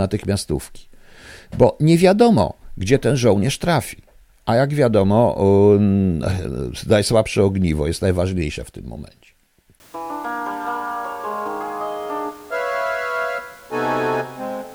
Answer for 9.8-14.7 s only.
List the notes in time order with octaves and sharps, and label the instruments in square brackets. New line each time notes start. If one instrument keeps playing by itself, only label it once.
[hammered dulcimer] E3
D4
A#3
G3
A#3
C#5
G#3
D#3
G#4
D#5
D4
[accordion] B4 C#5 E5 F5 F6
C3 B3 D#4 F#4 A4 G#5
G#3 C4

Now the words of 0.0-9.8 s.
natychmiastówki. Bo nie wiadomo, gdzie ten żołnierz trafi. A jak wiadomo, um, najsłabsze ogniwo jest najważniejsze w tym momencie.